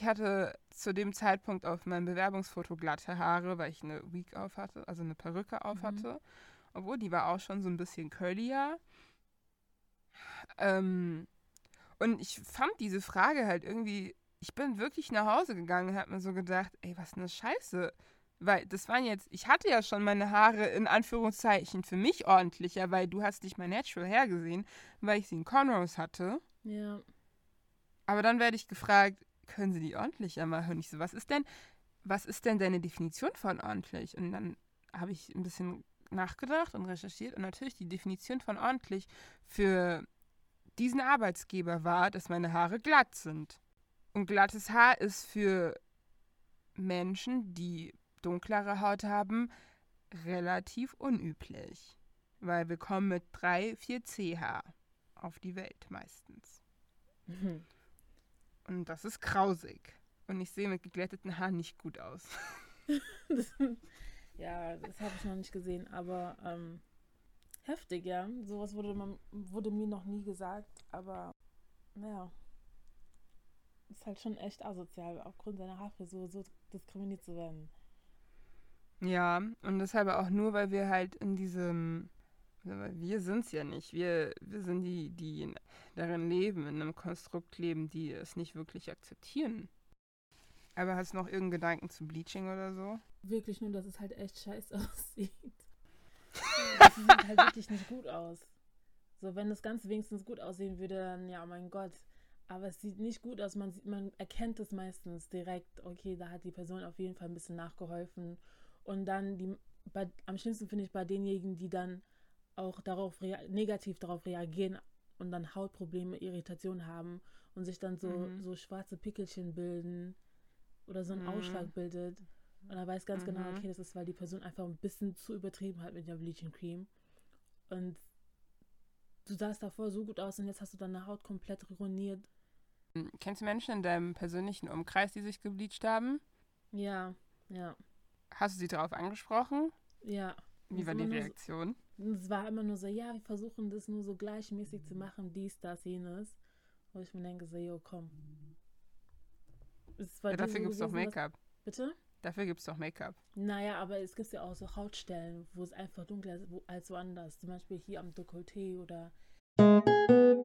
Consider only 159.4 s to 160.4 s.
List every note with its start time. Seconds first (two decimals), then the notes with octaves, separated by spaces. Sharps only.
159.59 G#3
159.87 G#4
160.09 B3